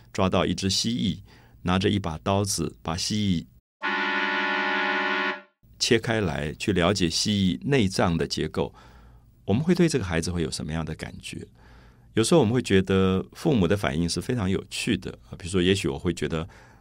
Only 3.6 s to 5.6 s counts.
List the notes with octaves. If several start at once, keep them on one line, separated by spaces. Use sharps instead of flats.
G3 G#3 C#4 D4 F4 F#4